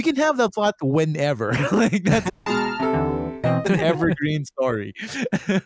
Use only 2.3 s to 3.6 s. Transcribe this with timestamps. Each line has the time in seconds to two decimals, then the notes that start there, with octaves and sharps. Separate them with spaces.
2.46 B2 G#3 A5 A#5 F6
2.79 C3 A4
2.93 D#2 D3 E3
3.44 B2 E3 C4 D#5